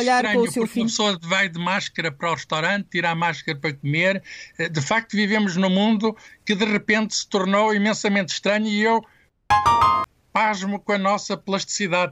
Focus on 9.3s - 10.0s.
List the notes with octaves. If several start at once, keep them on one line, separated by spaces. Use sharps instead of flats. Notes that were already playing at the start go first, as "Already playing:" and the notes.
G#5 C6
A#5 D6
C6 D#6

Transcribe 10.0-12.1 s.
pasmo com a nossa plasticidade.